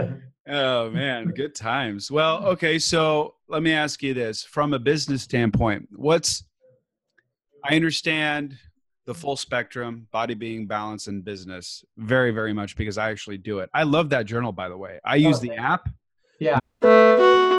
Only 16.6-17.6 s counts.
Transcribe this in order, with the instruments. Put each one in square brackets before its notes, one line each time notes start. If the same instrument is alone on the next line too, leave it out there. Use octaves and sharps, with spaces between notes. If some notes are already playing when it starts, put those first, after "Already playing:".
[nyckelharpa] A3 [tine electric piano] B4
[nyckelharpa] F#4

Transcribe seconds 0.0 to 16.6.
oh man, good times. Well, okay, so let me ask you this from a business standpoint. What's I understand the full spectrum, body being balance in business very, very much because I actually do it. I love that journal, by the way. I oh, use the app. Yeah.